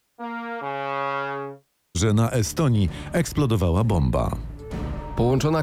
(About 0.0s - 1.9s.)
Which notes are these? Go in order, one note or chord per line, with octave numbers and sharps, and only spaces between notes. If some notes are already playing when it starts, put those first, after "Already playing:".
A#3
C#3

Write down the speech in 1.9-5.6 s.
że na Estonii eksplodowała bomba. Połączona